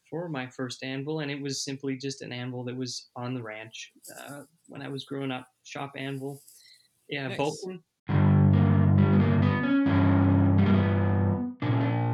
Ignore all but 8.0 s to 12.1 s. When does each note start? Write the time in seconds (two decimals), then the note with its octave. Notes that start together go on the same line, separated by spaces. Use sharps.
8.09 G2 D3 G3
8.53 A#3
8.98 G3
9.13 B3
9.20 A#3
9.42 B3
9.63 C#4
9.86 G2 E3 C#4
10.58 G3
10.66 A#3
10.74 B3
11.62 A#2 D4
11.71 C#4
11.81 D4